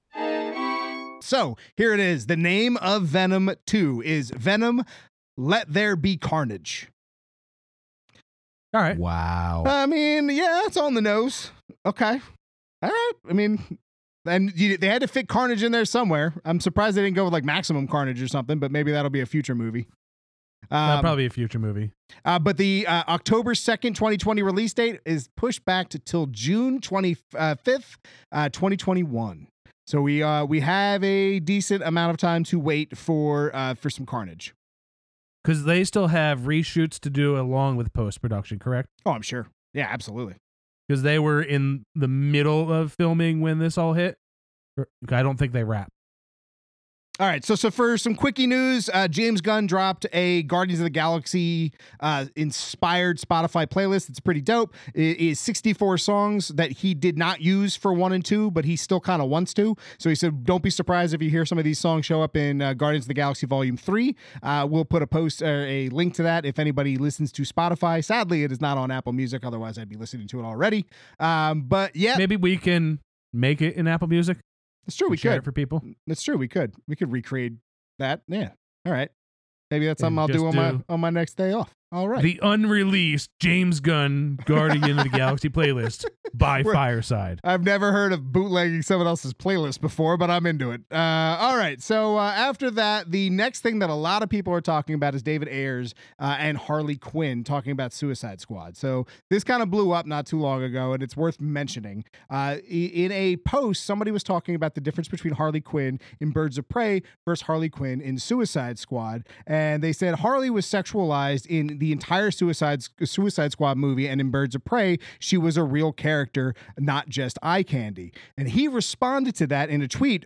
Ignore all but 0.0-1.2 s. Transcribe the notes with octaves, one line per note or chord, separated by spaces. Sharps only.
A#3 D#4 G#4 A5
C4 E4 G4 C#6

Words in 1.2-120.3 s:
So, here it is. The name of Venom 2 is Venom Let There Be Carnage. All right. Wow. I mean, yeah, it's on the nose. Okay. All right. I mean, and you, they had to fit Carnage in there somewhere. I'm surprised they didn't go with like Maximum Carnage or something, but maybe that'll be a future movie. That'll Um, probably be a future movie. uh, but the uh, October 2nd, 2020 release date is pushed back to till June 25th, uh, 2021. So we uh, we have a decent amount of time to wait for uh, for some Carnage. Because they still have reshoots to do along with post production, correct? Oh, I'm sure. Yeah, absolutely. Because they were in the middle of filming when this all hit. I don't think they wrapped. All right, so so for some quickie news, uh, James Gunn dropped a Guardians of the Galaxy uh, inspired Spotify playlist. It's pretty dope. It is 64 songs that he did not use for one and two, but he still kind of wants to. So he said, "Don't be surprised if you hear some of these songs show up in uh, Guardians of the Galaxy Volume Three. Uh, we'll put a post a link to that if anybody listens to Spotify. Sadly, it is not on Apple Music. Otherwise, I'd be listening to it already. Um, but yeah, Maybe we can make it in Apple Music. It's true. We could. for people. It's true. We could. We could recreate that. Yeah. All right. Maybe that's Yeah, something I'll do on my on my next day off. All right. The unreleased James Gunn Guardian of the Galaxy playlist by We're- Fireside. I've never heard of bootlegging someone else's playlist before, but I'm into it. Uh, all right. So uh, after that, the next thing that a lot of people are talking about is David Ayers uh, and Harley Quinn talking about Suicide Squad. So this kind of blew up not too long ago, and it's worth mentioning. Uh, in a post, somebody was talking about the difference between Harley Quinn in Birds of Prey versus Harley Quinn in Suicide Squad, and they said Harley was sexualized in the entire Suicide Suicide Squad movie, and in Birds of Prey, she was a real character, not just eye candy. And he responded to that in a tweet.